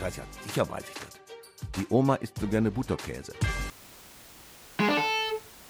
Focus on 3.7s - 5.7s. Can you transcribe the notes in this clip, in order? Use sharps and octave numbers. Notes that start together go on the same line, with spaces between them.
G#3
D4
A4